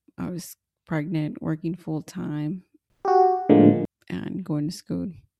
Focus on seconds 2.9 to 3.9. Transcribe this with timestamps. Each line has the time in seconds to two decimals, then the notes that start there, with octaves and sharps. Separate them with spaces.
3.05 F#4 G4
3.49 A2 D3 F3 G#3 A#3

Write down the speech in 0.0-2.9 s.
I was pregnant, working full time,